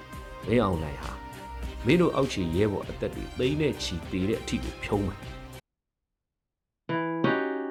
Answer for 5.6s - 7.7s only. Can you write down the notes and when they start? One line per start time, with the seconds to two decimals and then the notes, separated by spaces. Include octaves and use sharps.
6.89 E3
7.24 C#4 D#4 F#4 G4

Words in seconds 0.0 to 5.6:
မင်းအောင်လိုက်ဟာမင်းတို့အောက်ခြေရဲဘော်အသက်တွေသိန်းနဲ့ချီတေတဲ့အထိကိုဖြုံးမယ်